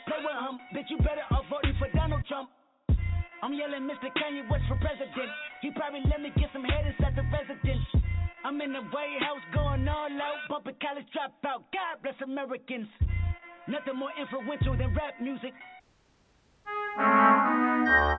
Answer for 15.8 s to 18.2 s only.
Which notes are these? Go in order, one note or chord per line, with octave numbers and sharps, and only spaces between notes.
G#4
G#3 A3 C4 C#4
B3 D#4
D2 G6 A#6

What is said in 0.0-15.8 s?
Play with him, bitch. You better off voting for Donald Trump. I'm yelling, Mr. Kanye West for president. He probably let me get some head inside the residence. I'm in the White House going all out, bumping college dropout. God bless Americans. Nothing more influential than rap music.